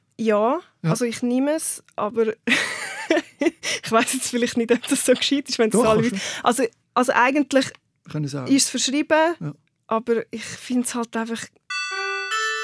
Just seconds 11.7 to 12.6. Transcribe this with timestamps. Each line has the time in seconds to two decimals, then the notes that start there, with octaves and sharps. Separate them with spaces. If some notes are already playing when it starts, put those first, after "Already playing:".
Already playing: D6 F#6 B6
11.91 G4
12.31 A4 E6 A6 E7 G7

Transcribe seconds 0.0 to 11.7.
ja, ja, also ich nehme es, aber ich weiß jetzt vielleicht nicht, ob das so geschieht ist, wenn es alle... Also, also eigentlich ist es verschrieben, ja. Aber ich finde es halt einfach